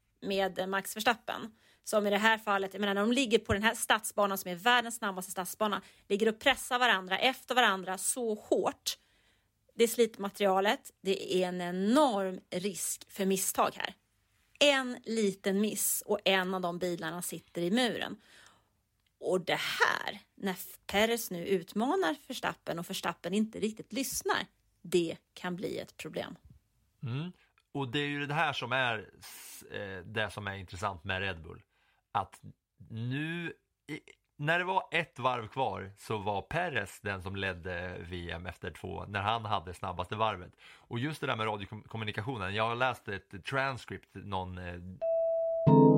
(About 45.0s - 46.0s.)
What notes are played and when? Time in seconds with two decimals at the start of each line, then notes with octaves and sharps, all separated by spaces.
45.02 E5
45.67 D3 E3 G#3 C4 A4 A#5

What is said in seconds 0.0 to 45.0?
med Max Verstappen. Som i det här fallet, jag menar när de ligger på den här stadsbanan som är världens snabbaste stadsbana, ligger och pressar varandra efter varandra så hårt. Det är slitmaterialet, det är en enorm risk för misstag här. En liten miss och en av de bilarna sitter i muren. Och det här, när Perez nu utmanar Verstappen och Verstappen inte riktigt lyssnar, det kan bli ett problem. Mm. Och det är ju det här som är eh, det som är intressant med Red Bull. Att nu, när det var ett varv kvar så var Perez den som ledde VM efter två, när han hade snabbaste varvet. Och just det där med radiokommunikationen, jag har läst ett transcript, någon eh,